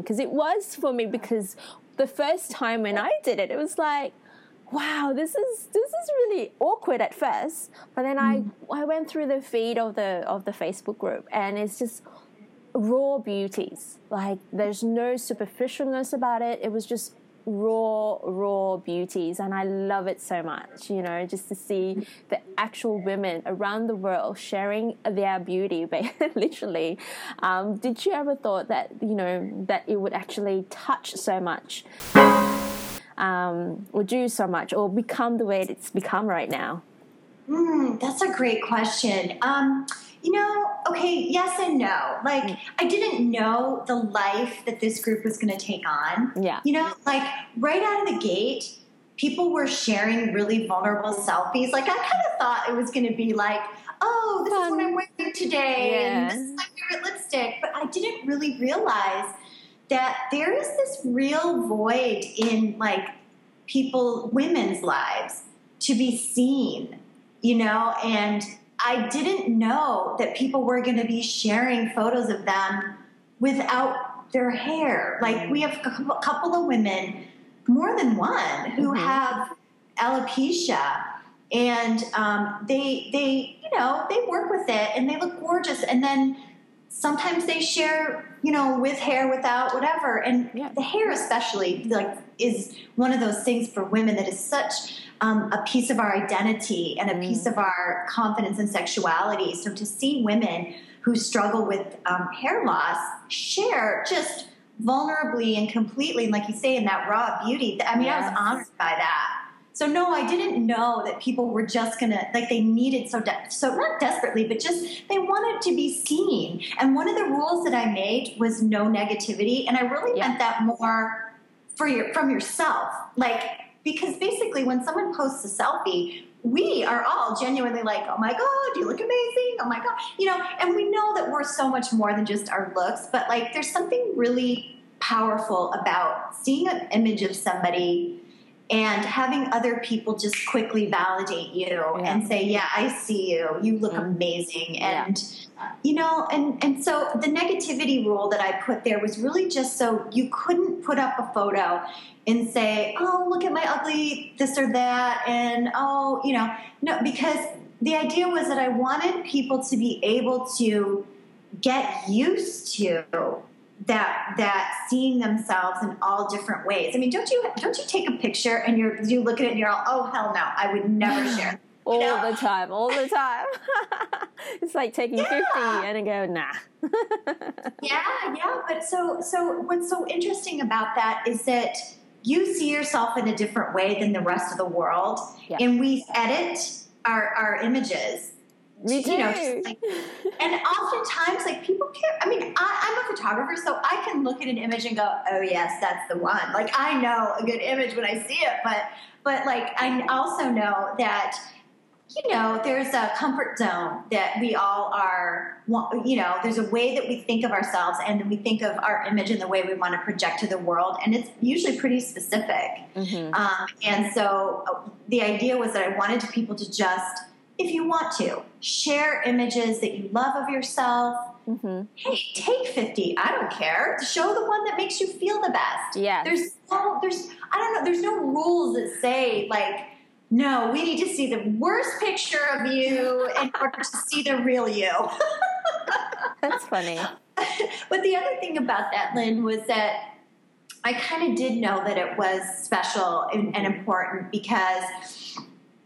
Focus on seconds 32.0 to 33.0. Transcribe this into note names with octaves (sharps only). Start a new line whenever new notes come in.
G#3 C#4 G#4 C5 F5 B5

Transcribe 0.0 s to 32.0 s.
Because it was for me. Because the first time when I did it, it was like, wow, this is this is really awkward at first. But then I mm. I went through the feed of the of the Facebook group, and it's just raw beauties. Like there's no superficialness about it. It was just raw, raw beauties, and I love it so much. You know, just to see the actual women around the world sharing their beauty, literally. Um, did you ever thought that you know that it would actually touch so much,